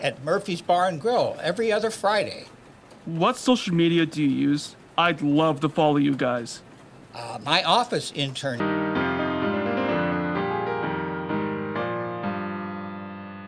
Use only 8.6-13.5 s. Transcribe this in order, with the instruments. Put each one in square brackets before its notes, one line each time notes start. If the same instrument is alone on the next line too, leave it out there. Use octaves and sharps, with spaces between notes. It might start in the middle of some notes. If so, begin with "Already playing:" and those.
Already playing: [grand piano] G2 D#3 G3 D#4
F2 C3 F3 F4
D#4
G#2 G3 F4
D4
A#3
C4
F2 D3 F3 D4
D4
A#2 G3 G4
G#4
A#4
F2 D#3 G3
G#2 D#3 G3
A#2 F3 D5
G2 F3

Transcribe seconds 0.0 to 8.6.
at Murphy's Bar and Grill every other Friday. What social media do you use? I'd love to follow you guys. Uh, my office intern